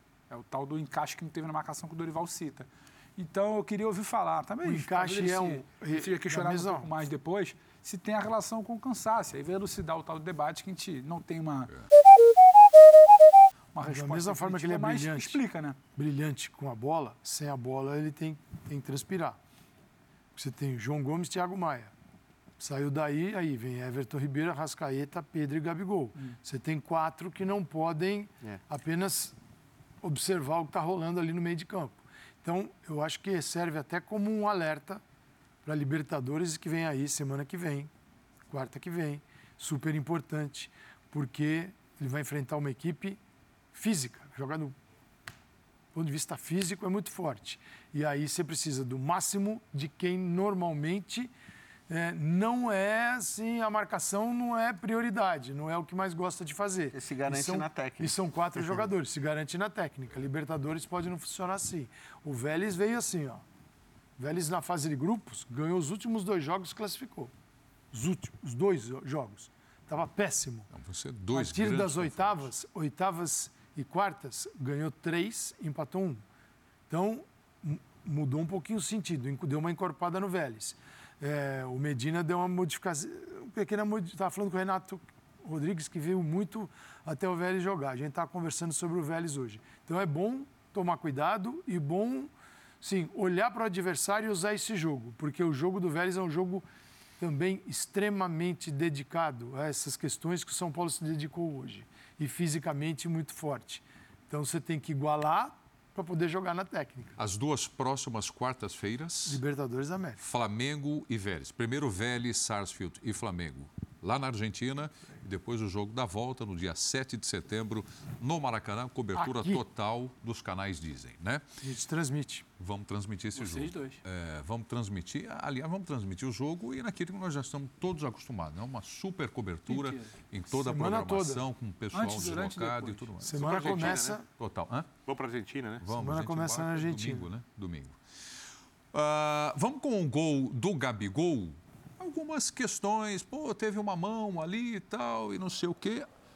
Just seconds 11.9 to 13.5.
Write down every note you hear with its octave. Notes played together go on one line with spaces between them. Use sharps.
D5
G5
A#4
F#5
G#5
D#5
D#5
G#5
D#5
G5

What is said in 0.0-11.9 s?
É o tal do encaixe que não teve na marcação que o Dorival cita. Então, eu queria ouvir falar também. O encaixe é um... Fica questionar um pouco mais depois se tem a relação com o cansaço. Aí vai elucidar o tal do debate que a gente não tem uma,